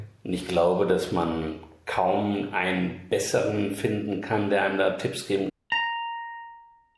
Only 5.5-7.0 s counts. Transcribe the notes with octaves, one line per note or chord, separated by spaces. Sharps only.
A#5